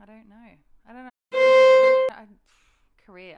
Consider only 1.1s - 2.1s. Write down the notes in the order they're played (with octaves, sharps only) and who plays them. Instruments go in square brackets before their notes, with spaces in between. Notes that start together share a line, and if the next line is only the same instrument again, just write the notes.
[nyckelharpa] C5